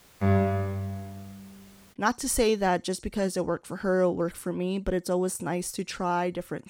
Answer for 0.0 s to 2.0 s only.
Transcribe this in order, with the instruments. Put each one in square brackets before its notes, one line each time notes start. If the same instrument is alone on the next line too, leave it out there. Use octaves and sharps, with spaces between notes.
[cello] G2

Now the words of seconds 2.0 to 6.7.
Not to say that just because it worked for her, it'll work for me, but it's always nice to try different